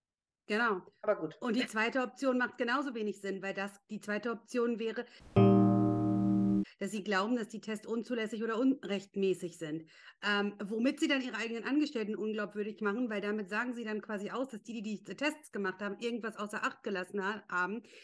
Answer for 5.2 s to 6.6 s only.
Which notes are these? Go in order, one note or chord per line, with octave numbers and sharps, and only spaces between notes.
A#2 G3 D#4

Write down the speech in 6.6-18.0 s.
dass sie glauben, dass die Tests unzulässig oder unrechtmäßig sind. Ähm, womit sie dann ihre eigenen Angestellten unglaubwürdig machen, weil damit sagen sie dann quasi aus, dass die, die diese Tests gemacht haben, irgendwas außer Acht gelassen ha haben,